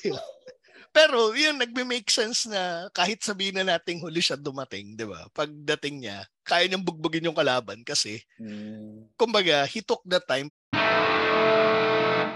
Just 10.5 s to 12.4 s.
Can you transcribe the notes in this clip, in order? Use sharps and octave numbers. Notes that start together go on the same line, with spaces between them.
A3 D#4